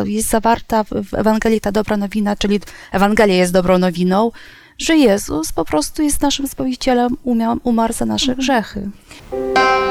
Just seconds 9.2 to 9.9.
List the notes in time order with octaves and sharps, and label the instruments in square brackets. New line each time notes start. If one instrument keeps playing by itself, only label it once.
[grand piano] C4 G4
[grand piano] G3 [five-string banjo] C4